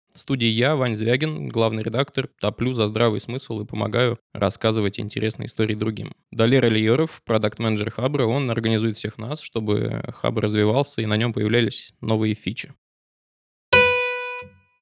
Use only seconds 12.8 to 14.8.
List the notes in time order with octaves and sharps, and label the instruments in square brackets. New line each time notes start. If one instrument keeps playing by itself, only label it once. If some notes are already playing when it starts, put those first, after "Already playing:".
[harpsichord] B4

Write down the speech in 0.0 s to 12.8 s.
В студии я, Вань Звягин, главный редактор, топлю за здравый смысл и помогаю рассказывать интересные истории другим. Далер Ильеров, продакт-менеджер Хабра, он организует всех нас, чтобы Хабр развивался и на нем появлялись новые фичи.